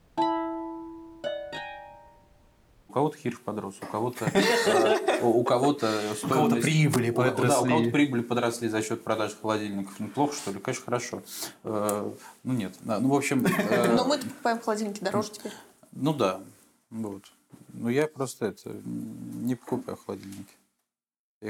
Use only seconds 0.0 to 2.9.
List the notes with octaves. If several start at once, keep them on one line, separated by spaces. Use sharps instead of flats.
E4 A5 B5
D5 D#5 F#5
G5 G#5 A#5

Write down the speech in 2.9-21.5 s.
у кого-то хирш подрос, у кого-то э, у кого-то У кого-то прибыли у- Да, у подросли. кого-то прибыли подросли за счет продаж холодильников. Неплохо, что ли? Конечно, хорошо. Э, Ну, нет. Ну, в общем, э, Но мы покупаем холодильники дороже теперь. ну да, вот. Ну, я просто это не покупаю холодильники. Я